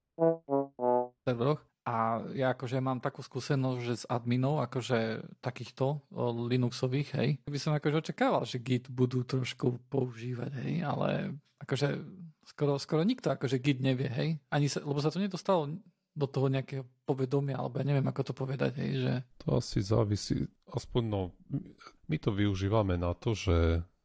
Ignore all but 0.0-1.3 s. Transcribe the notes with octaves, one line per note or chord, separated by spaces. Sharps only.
E3
C#3
B2